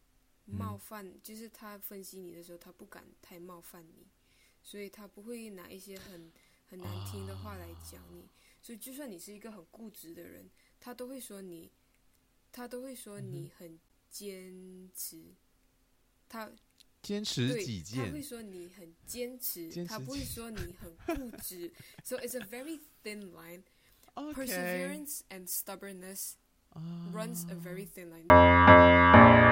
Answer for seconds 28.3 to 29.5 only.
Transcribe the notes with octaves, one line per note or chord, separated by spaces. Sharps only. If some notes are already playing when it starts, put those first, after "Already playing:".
Already playing: F2
F2
A#1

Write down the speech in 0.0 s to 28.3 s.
冒犯，嗯、就是他分析你的时候，他不敢太冒犯你，所以他不会拿一些很很难听的话来讲你，啊、所以就算你是一个很固执的人，他都会说你，他都会说你很坚持，嗯、他。坚持己见，他会说你很坚持，持他不会说你很固执。so it's a very thin line. Okay. Perseverance and stubbornness runs a very thin line.